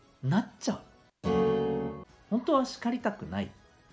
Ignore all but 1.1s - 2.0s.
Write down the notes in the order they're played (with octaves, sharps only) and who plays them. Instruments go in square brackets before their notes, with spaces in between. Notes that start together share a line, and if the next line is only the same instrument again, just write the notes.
[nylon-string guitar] D2 C#3 F#3 A3 A#3 G#4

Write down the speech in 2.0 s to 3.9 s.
本当は叱りたくない。